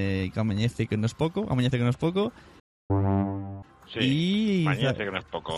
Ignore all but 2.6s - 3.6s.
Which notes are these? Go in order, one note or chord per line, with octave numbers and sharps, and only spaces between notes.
G2